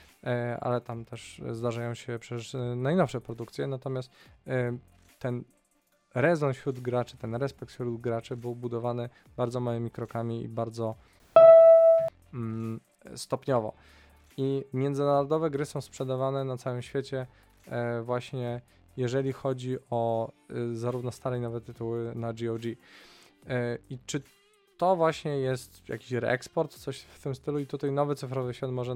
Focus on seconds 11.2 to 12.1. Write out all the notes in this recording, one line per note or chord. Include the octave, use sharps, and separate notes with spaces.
E5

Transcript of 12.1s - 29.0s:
mm, stopniowo. I międzynarodowe gry są sprzedawane na całym świecie e, właśnie jeżeli chodzi o e, zarówno stare i nowe tytuły na GOG. E, I czy to właśnie jest jakiś reeksport, coś w tym stylu i tutaj nowy cyfrowy świat może